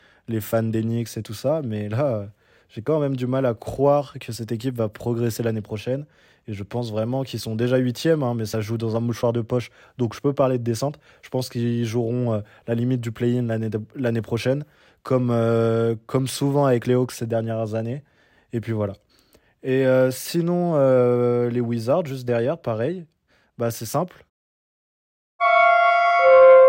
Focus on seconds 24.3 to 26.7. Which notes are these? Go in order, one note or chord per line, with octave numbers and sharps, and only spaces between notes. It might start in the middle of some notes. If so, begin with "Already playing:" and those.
E5 F5 C#6
C5